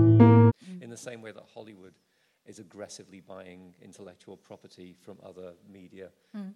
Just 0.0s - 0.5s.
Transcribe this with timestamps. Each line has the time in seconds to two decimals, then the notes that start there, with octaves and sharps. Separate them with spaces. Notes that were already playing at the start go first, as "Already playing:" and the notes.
Already playing: A2 E3
0.20 A#3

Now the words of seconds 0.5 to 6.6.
Mm. In the same way that Hollywood is aggressively buying intellectual property from other media mm.